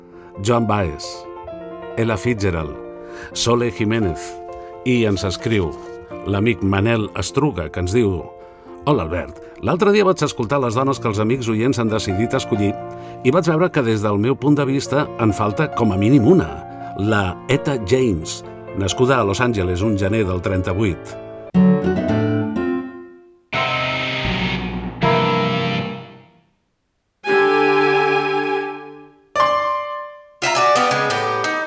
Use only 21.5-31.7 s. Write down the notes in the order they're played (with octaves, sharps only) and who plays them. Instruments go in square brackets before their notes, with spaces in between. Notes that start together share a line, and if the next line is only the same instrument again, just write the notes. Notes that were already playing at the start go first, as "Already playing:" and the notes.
[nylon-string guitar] D3 F#3
D4 F4 F#4
B3 D#4 E5
A2 D4 C5
C4 F4
[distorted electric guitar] C3 D#4 [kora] C4 E5 F#5
[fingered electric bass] A#1 F#3
[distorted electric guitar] G2 [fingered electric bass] C3 E3 F3 [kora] A#3 E4
[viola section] D3 G4 G#5
[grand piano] D5 C6
[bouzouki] F4 E5 F5 A#5
F#4 D5 G#5
B3 D4 F4 G4
C#3 G#3 B3
A2 B3 G4 A#5
D#4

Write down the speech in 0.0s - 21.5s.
John Baez, Ella Fitzgerald, Sole Jiménez i ens escriu l'amic Manel Estruga que ens diu Hola Albert, l'altre dia vaig escoltar les dones que els amics oients han decidit escollir i vaig veure que des del meu punt de vista en falta com a mínim una, la Etta James, nascuda a Los Angeles un gener del 38.